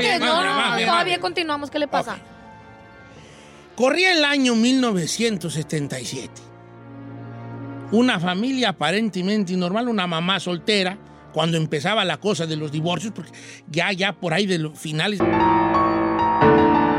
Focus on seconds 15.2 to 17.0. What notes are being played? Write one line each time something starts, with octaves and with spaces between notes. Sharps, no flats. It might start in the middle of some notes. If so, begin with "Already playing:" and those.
Already playing: A1 A2 F3
A5
A#5
C#6
A#5
E2 D3 A3 D4 A#5
A#5
A5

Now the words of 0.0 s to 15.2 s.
que bien, no? No, no, todavía continuamos. ¿Qué le pasa? Corría el año 1977. Una familia aparentemente normal, una mamá soltera, cuando empezaba la cosa de los divorcios, porque ya, ya por ahí de los finales,